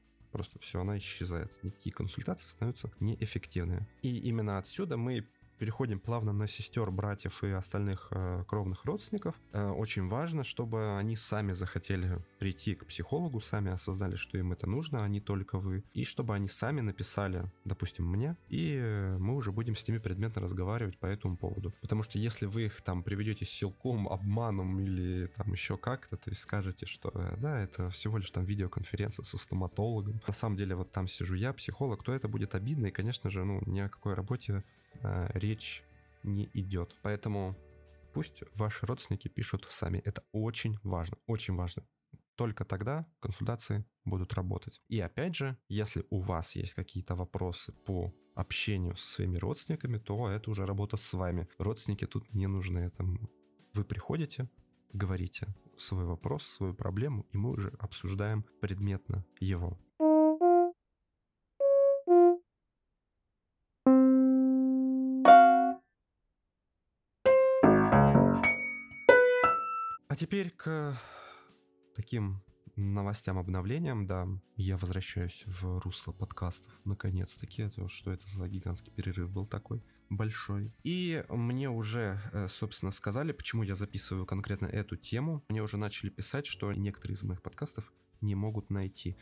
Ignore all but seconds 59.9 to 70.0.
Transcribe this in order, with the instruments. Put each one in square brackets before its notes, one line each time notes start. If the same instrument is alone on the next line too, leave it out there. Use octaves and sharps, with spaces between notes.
[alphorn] D#4
F4
C#5
F4
[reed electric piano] C4
[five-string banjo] F#4 F5
[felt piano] C5
G#1
C#2
F#1
C#7
B4
E6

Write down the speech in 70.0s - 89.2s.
А теперь к таким новостям, обновлениям, да, я возвращаюсь в русло подкастов, наконец-таки, что это за гигантский перерыв был такой большой. И мне уже, э, собственно, сказали, почему я записываю конкретно эту тему. Мне уже начали писать, что некоторые из моих подкастов не могут найти.